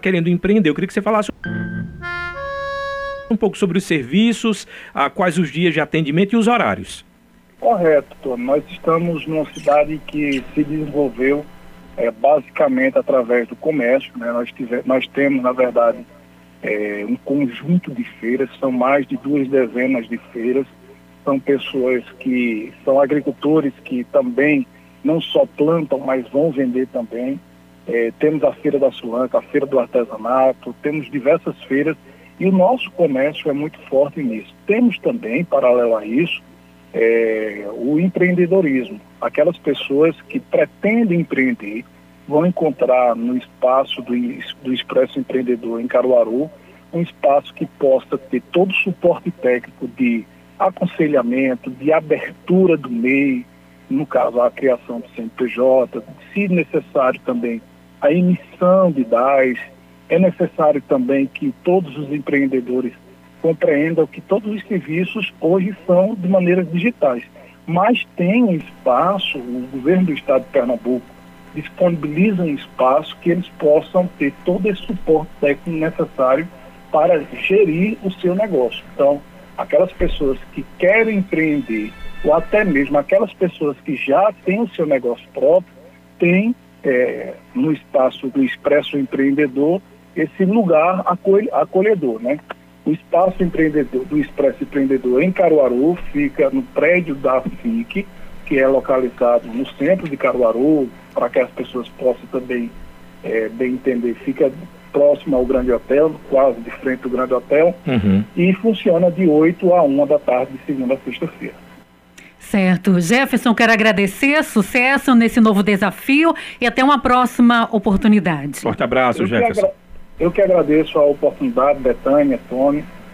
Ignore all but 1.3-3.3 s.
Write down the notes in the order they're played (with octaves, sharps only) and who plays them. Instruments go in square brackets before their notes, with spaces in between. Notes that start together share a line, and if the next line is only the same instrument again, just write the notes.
[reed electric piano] A2 F3 G6
D2
[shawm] F4
C#5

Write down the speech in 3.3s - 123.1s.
um pouco sobre os serviços, a, quais os dias de atendimento e os horários. Correto. Nós estamos numa cidade que se desenvolveu é, basicamente através do comércio. Né? Nós, tive, nós temos, na verdade, é, um conjunto de feiras, são mais de duas dezenas de feiras, são pessoas que são agricultores que também não só plantam, mas vão vender também. É, temos a Feira da Sulanca, a Feira do Artesanato, temos diversas feiras e o nosso comércio é muito forte nisso. Temos também, paralelo a isso, é, o empreendedorismo. Aquelas pessoas que pretendem empreender, vão encontrar no espaço do, do Expresso Empreendedor em Caruaru um espaço que possa ter todo o suporte técnico de aconselhamento, de abertura do MEI, no caso a criação do CNPJ, se necessário também a emissão de DAS, é necessário também que todos os empreendedores compreendam que todos os serviços hoje são de maneiras digitais, mas tem um espaço, o governo do estado de Pernambuco disponibiliza um espaço que eles possam ter todo esse suporte técnico necessário para gerir o seu negócio. Então, aquelas pessoas que querem empreender ou até mesmo aquelas pessoas que já têm o seu negócio próprio, têm é, no espaço do Expresso Empreendedor esse lugar acolhedor, né? O espaço empreendedor do Expresso Empreendedor em Caruaru fica no prédio da FIC, que é localizado no centro de Caruaru, para que as pessoas possam também é, bem entender, fica próximo ao Grande Hotel, quase de frente ao Grande Hotel, uhum. e funciona de 8 a 1 da tarde, de segunda a sexta-feira. Certo. Jefferson, quero agradecer, sucesso nesse novo desafio e até uma próxima oportunidade. Forte abraço, eu Jefferson. Que eu que agradeço a oportunidade, Betânia, Tony.